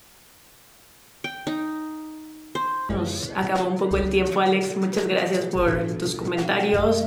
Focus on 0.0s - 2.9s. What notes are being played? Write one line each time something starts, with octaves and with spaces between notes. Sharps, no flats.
G5
D#4
C5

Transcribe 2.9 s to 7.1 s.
nos acabó un poco el tiempo, Alex. Muchas gracias por tus comentarios,